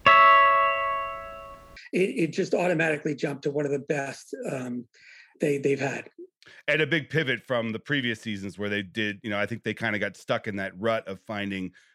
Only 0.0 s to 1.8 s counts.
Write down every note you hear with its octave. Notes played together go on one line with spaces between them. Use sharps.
C#5 E5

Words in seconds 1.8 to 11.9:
It, it, just automatically jumped to one of the best um, they they've had. And a big pivot from the previous seasons where they did, you know, I think they kind of got stuck in that rut of finding